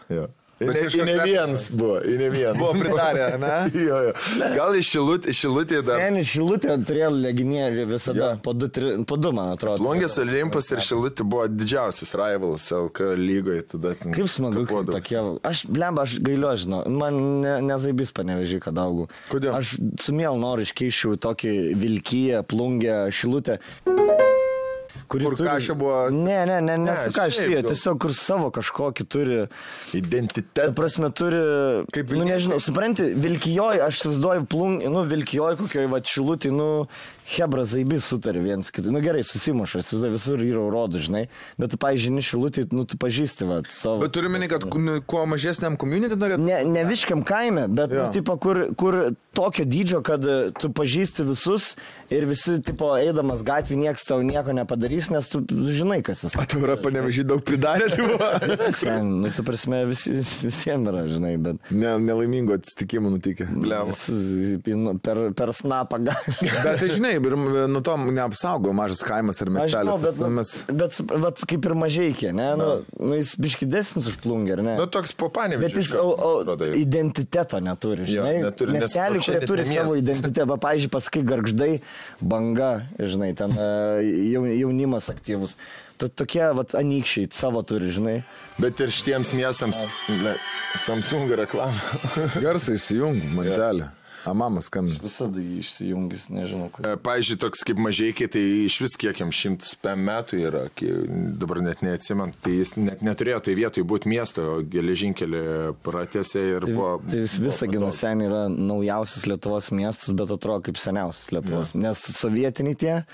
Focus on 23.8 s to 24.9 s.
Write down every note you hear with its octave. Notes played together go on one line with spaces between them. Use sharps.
F#4
G#4
D#5
C5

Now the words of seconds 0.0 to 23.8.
Jo. Ne, ir ne vienas buvo, ir ne vienas. Buvo pritarę, ne? jo, jo. Gal iš šilutė, šilutė dar. Seniai šilutė turėjo leginėlį visada. Po du, tri, po du, man atrodo. Plungės Olimpas ir Šilutė buvo didžiausias rivalas LK lygoje. Tada ten Kaip smagu, kapuodavo. tokie. Aš, blemba, aš gailiu, žinau. Man ne, nezaibys panevežiai, kad augau. Kodėl? Aš su miel noriu iškeičiau tokį vilkiją, plungę, šilutę,